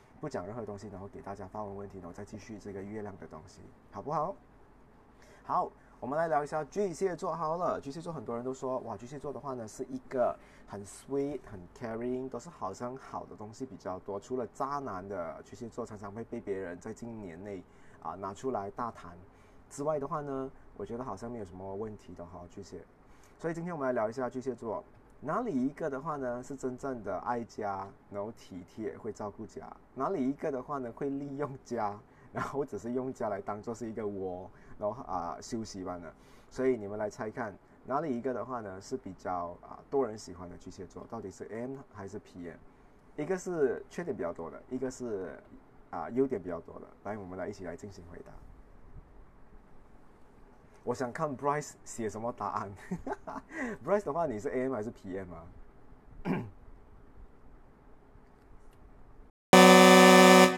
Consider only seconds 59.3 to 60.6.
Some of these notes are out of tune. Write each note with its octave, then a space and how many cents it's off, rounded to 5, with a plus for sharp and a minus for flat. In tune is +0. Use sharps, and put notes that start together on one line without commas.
F#3 +0 B3 +40 D5 +0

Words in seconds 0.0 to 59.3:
不讲任何东西，然后给大家发问问题，然后再继续这个月亮的东西，好不好？好，我们来聊一下巨蟹座。好了，巨蟹座很多人都说，哇，巨蟹座的话呢，是一个很 sweet、很 caring，都是好像好的东西比较多。除了渣男的巨蟹座常常会被别人在今年内啊拿出来大谈之外的话呢，我觉得好像没有什么问题的哈，巨蟹。所以今天我们来聊一下巨蟹座，哪里一个的话呢是真正的爱家，然后体贴，会照顾家；哪里一个的话呢会利用家。然后只是用家来当做是一个窝，然后啊休息完了，所以你们来猜看哪里一个的话呢是比较啊多人喜欢的巨蟹座，到底是 M 还是 PM？一个是缺点比较多的，一个是啊优点比较多的。来，我们来一起来进行回答。我想看 Bryce 写什么答案。Bryce 的话，你是 AM 还是 PM 啊？